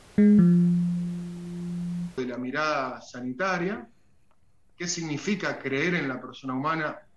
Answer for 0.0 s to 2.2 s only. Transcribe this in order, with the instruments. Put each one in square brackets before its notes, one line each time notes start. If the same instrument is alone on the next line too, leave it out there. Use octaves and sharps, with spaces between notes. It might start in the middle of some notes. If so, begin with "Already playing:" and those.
[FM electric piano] G#3
F3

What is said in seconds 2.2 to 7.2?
de la mirada sanitaria, ¿qué significa creer en la persona humana,